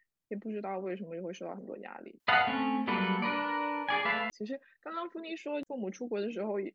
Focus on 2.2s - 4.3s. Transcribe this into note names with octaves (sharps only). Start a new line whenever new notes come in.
B4 D#5 F5 F#5 A5
A3 C4 C#4
F#3 G3 A#3 A4 B4
D4 A#4 B4 D5
G#4 D5 G#5
A3 B4 E5 F5 A5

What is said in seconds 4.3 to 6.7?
其实刚刚福妮说父母出国的时候